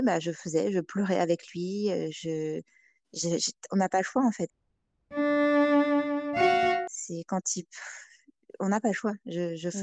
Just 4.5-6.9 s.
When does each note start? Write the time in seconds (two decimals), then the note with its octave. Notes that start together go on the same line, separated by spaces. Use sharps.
5.14 D4
6.35 F#4 F5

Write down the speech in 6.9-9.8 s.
C'est quand il... On n'a pas le choix. Je, je mhm.